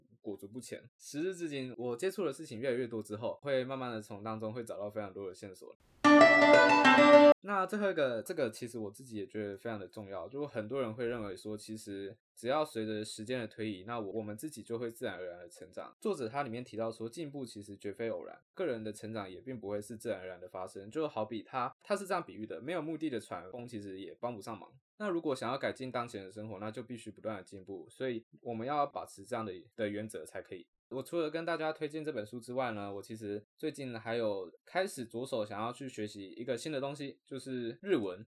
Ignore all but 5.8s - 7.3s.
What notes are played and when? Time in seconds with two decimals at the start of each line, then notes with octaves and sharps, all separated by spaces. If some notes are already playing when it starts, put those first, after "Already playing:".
6.04 D4
6.21 E5
6.42 D4
6.53 B4
6.69 A5
6.85 C4
6.98 D4
7.13 D4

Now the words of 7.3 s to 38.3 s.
那最后一个，这个其实我自己也觉得非常的重要。就很多人会认为说，其实只要随着时间的推移，那我我们自己就会自然而然的成长。作者他里面提到说，进步其实绝非偶然，个人的成长也并不会是自然而然的发生。就好比他他是这样比喻的，没有目的的船风其实也帮不上忙。那如果想要改进当前的生活，那就必须不断的进步，所以我们要保持这样的的原则才可以。我除了跟大家推荐这本书之外呢，我其实最近还有开始着手想要去学习一个新的东西，就是日文。